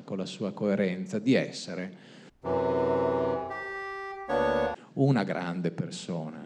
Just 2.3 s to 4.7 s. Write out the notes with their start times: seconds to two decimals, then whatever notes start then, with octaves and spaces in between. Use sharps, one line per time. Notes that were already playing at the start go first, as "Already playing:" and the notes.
2.44 F#2 C3 E3
3.50 G4
4.29 D2 A#3 B3 D4 C#5 C#6